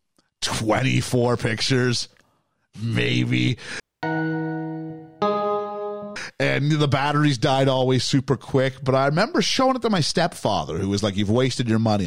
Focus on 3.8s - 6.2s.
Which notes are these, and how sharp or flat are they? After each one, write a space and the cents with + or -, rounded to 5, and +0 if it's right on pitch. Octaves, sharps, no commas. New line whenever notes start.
D#3 +45 F#5 -10 A#5 +5
G#3 -15 G#4 +0